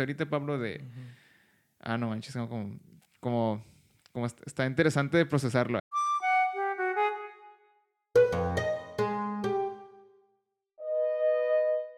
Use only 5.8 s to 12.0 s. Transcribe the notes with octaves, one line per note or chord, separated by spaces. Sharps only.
D6
F#5
G4
F#4
G#4
B4
F2
D#5
G#3
G4
B4 D#5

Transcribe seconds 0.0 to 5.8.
ahorita, Pablo, de... Ah, no manches, como... como, como, como est- está interesante de procesarlo.